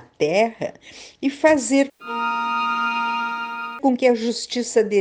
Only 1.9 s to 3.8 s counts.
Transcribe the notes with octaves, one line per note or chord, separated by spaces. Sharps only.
A#3 A#4 D#6 F6